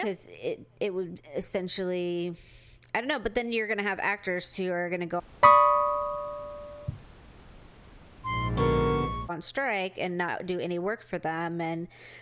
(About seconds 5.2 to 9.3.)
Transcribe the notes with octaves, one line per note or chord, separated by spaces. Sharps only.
D5 B5 C#6 D#6
A#1 G#2 C6
B2 D3 B3 A#4 C#6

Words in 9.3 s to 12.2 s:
on strike and not do any work for them, and